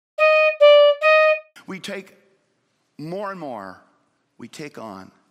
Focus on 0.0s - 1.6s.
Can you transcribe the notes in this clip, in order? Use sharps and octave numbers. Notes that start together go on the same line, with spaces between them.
D#5
D5
D#5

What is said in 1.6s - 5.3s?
we take more and more, we take on